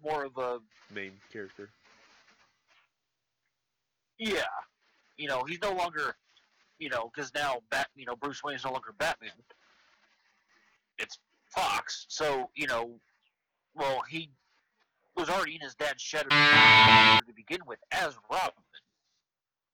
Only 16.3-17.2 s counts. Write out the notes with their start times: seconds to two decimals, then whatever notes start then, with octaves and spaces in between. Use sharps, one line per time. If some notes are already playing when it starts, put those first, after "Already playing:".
Already playing: D3
16.53 A2
16.88 A2